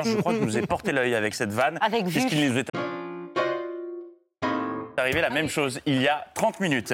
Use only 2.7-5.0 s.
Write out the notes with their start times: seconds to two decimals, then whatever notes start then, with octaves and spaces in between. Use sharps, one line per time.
2.74 F3 C#4 D4
3.36 F4 F#4 C5 D5 D#5 F#5
4.42 D#2 A2 D#3 C4 D#5 B5